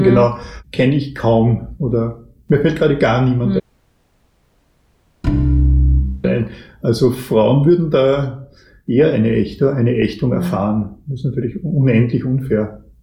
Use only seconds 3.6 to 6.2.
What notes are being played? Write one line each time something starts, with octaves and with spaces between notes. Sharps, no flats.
C2 D4